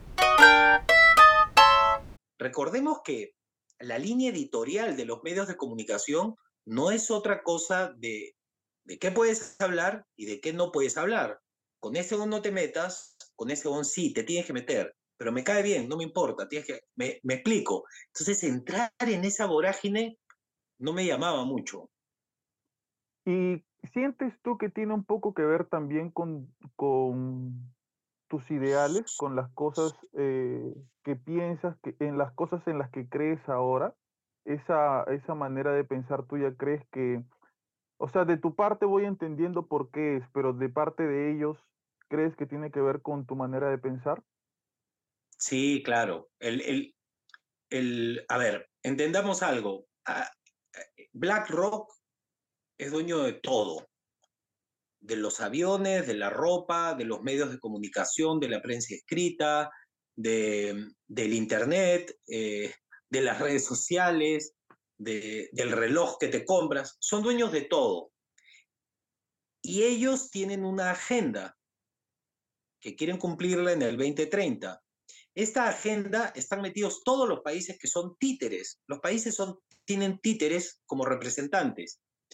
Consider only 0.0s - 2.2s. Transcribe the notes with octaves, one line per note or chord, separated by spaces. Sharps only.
F#4 D#5
D4 A#4 G5
E5
D#5 A5
C#5 E5 A5 C6